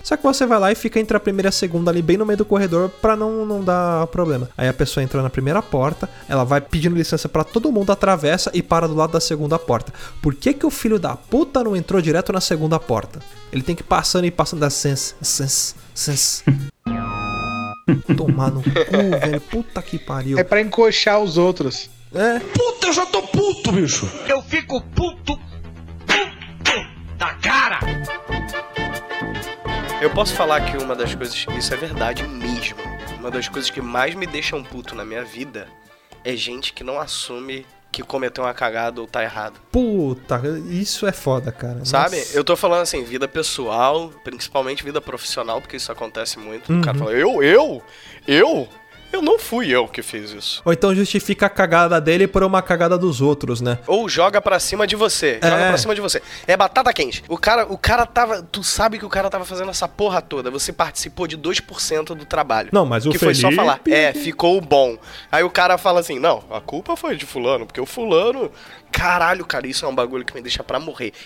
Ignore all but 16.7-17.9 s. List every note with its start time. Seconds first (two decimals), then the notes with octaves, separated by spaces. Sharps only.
16.86 D#1 G#2 A#3 D#6